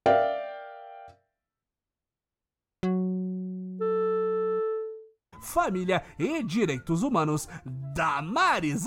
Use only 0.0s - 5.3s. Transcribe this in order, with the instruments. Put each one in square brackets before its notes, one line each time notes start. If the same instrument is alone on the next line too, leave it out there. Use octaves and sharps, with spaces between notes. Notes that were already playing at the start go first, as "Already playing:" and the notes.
[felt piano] A#4 D5 E5 F5 G5
[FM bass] F#3
[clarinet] A4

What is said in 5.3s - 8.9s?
Família e Direitos Humanos, Damares